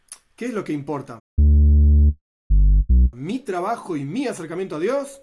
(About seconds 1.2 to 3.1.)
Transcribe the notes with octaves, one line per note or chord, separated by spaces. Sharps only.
D2
G1
B1